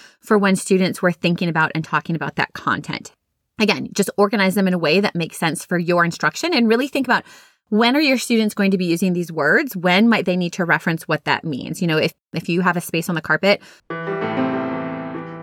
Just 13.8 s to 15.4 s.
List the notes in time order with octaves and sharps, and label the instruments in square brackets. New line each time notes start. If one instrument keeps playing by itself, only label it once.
[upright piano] E3
G3
E3
A2 A3
E3
C3 C4
E2 G3
E3
E2
E3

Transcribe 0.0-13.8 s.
for when students were thinking about and talking about that content. Again, just organize them in a way that makes sense for your instruction and really think about when are your students going to be using these words? When might they need to reference what that means? You know, if, if you have a space on the carpet